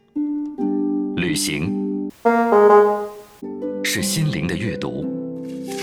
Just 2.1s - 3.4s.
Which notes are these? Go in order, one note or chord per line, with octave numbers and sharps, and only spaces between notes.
A#3
G#3
G#3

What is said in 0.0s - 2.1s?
旅行